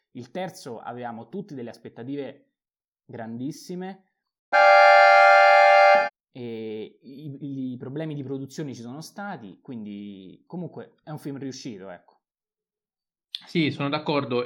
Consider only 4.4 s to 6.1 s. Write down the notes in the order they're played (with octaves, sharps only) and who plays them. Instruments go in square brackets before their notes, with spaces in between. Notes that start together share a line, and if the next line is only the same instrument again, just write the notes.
[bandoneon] D5 F5 G5 G#5 F6 G6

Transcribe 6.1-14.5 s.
e i, i, problemi di produzione ci sono stati, quindi comunque è un film riuscito, ecco. Sì, sono d'accordo.